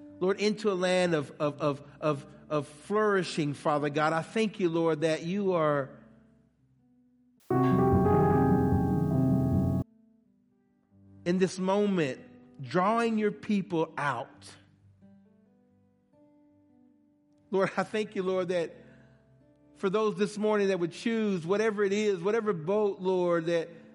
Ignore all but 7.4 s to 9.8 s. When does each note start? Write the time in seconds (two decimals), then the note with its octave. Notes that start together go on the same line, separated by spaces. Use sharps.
7.50 C3 F#4
7.71 F2
7.78 G4
7.92 F#1
8.05 G#4
8.11 D#3 G4
8.21 G#4
8.30 C3 G4
8.51 F2
8.71 F#1
8.91 D#3
9.11 C3
9.32 F2
9.51 F#1